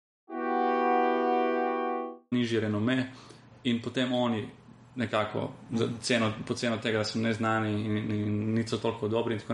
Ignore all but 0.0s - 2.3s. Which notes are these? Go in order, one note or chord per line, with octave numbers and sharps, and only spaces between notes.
B3 E4 F#4 G4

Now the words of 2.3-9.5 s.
nižji renome in potem oni nekako ceno, po ceno tega, da so neznani in, in, in niso toliko dobri in tako